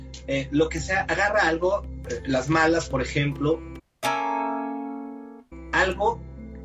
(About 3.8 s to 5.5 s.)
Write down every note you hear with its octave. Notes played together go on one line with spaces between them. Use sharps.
A#3 C#4 A4 E5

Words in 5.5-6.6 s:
algo